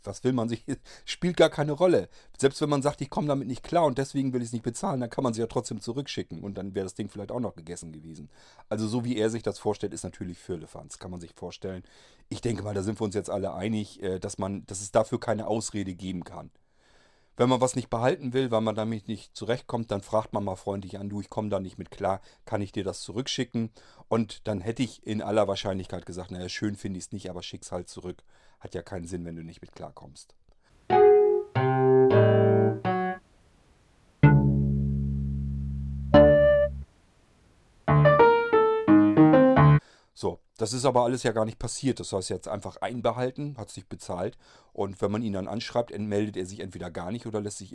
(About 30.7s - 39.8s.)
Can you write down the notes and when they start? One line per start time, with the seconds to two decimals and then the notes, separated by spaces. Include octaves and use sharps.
30.90 F#4 G#4
31.55 C3
32.10 A2 G3 D#4
32.85 F#3
34.23 C#2 D3
36.14 D2 D4 D5
37.88 D2
38.05 D5
38.19 A#4
38.53 A4
38.88 G#2
39.17 D#3
39.33 C4
39.56 D2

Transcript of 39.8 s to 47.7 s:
So, das ist aber alles ja gar nicht passiert. Das heißt, jetzt einfach einbehalten, hat sich bezahlt. Und wenn man ihn dann anschreibt, entmeldet er sich entweder gar nicht oder lässt sich